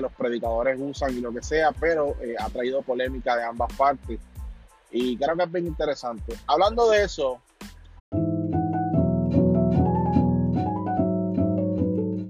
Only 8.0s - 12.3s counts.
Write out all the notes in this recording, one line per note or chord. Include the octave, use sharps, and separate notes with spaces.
G#2 E3 E5
G#2 E3 F#5
F#5
E2 B2 F#3 E5
E2 B2 F#3 C#5
E5
E2 B2 F#3 F#5
G#5
A5
G#5
E2 B2 F#3
G#2 F#3 F#5
G#5
B5
F#5
G#2 F#3 E5
G#2 F#3 E5
C#5
G#2 F#3 B4
A4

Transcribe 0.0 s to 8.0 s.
los predicadores usan y lo que sea, pero eh, ha traído polémica de ambas partes. Y creo que es bien interesante. Hablando de eso,